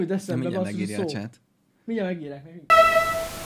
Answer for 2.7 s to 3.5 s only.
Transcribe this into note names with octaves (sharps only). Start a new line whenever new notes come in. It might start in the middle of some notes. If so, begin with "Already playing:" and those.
Already playing: E5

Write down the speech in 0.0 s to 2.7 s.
jut Nem eszembe, mindjárt basszus, megírja a chat. Mindjárt megírják nekünk.